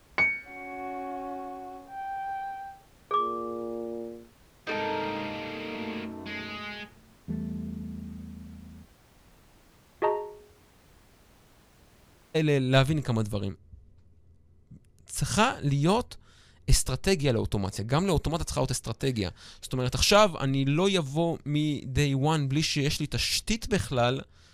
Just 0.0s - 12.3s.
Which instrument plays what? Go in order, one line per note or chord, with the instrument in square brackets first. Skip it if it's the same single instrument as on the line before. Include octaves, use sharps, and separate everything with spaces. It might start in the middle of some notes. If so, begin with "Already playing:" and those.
[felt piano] C#7
[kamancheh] C#4 F#4
G5
[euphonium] A#2 [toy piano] G#4 D6
[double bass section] G2 C3 G#3 [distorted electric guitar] G3 A#3 [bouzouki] D#4 A4 A#4
[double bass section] F#2 B2 A3
[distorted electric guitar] G#3
[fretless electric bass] E2 G3 A3
[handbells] F#4 G#4 D#5 A5 A#5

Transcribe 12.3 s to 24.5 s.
להבין כמה דברים. צריכה להיות אסטרטגיה לאוטומציה. גם לאוטומציה צריכה להיות אסטרטגיה. זאת אומרת, עכשיו אני לא אבוא מ-day one בלי שיש לי תשתית בכלל